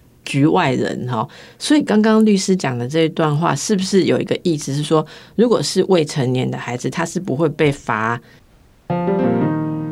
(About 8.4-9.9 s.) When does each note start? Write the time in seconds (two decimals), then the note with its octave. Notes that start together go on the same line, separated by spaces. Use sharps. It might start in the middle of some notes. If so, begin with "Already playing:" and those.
8.90 F3
9.07 G3
9.19 C4
9.23 A#2 A#3
9.41 D#3 D#4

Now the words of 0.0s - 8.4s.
局外人哈，所以刚刚律师讲的这一段话，是不是有一个意思是说，如果是未成年的孩子，他是不会被罚？